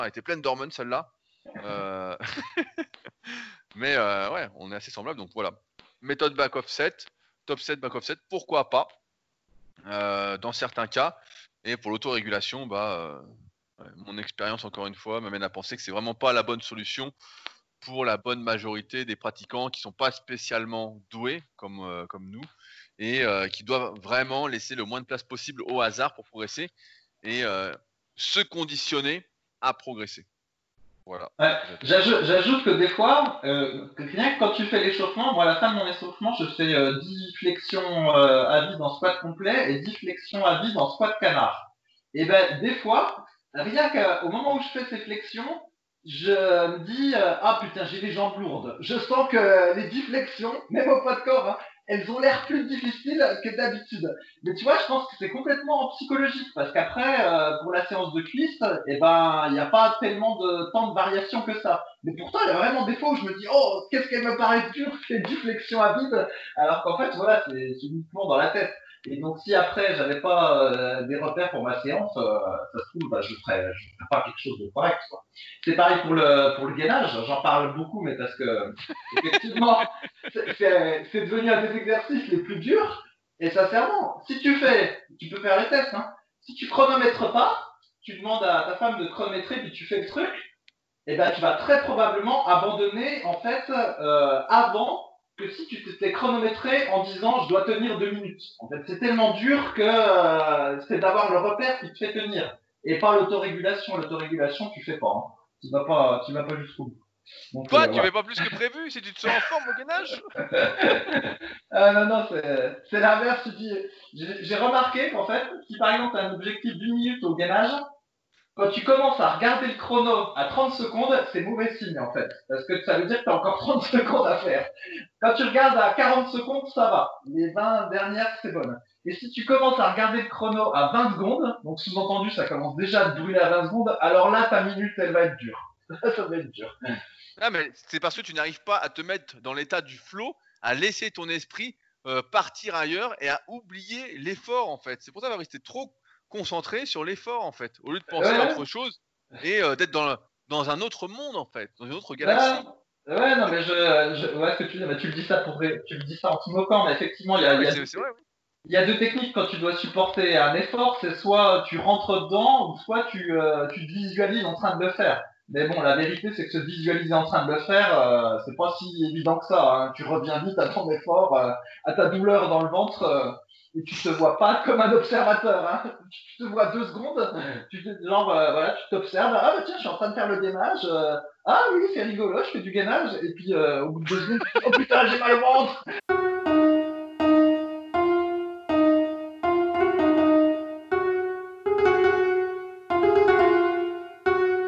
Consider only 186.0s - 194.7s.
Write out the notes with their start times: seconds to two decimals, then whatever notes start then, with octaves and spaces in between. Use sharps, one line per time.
186.09 F#4
186.46 D#4
187.20 D#4
187.94 F4
188.69 D#4
189.43 F4
189.74 F4
189.80 F#4
189.99 D#4
190.18 D#4
190.92 F#4
191.66 G#4
191.78 G#4
191.85 F#4
192.04 F#4
192.90 F4
193.03 G#4
193.15 G#4
193.28 F#4
193.39 F4
194.26 F#4